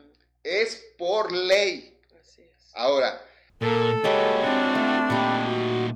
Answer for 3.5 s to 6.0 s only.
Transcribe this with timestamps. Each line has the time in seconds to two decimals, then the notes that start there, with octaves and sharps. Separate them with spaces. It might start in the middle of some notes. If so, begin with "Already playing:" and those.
3.62 A#2 A4 A#4
4.04 G#3 A#3 F#4 G4 B4 C#5
4.43 C4 D4 F4 F#4
4.75 A3
5.10 A#2 D#4 G4 F#5 B5
5.46 F#4